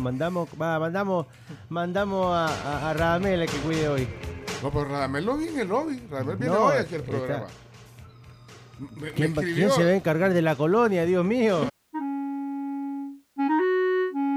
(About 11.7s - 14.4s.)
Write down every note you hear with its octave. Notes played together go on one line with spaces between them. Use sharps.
D#4
C#4
C#4
D#4
F#4
C#4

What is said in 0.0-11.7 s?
Mandamos, va, mandamos, mandamos a, a, a Radamel a que cuide hoy. No, pues Radamel lo vi en el lobby. Radamel viene No, hoy aquí al programa. Me, me ¿Quién, va- escribió. quién se va a encargar de la colonia, Dios mío?